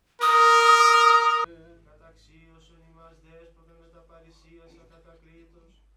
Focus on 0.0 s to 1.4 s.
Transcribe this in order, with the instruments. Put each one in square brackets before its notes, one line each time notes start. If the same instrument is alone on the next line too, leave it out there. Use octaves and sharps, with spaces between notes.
[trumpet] A#4 [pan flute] D#6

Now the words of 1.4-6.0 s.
Καταξίωσον ημάς δέσποτα με τα παρησίας ακατακλήτως,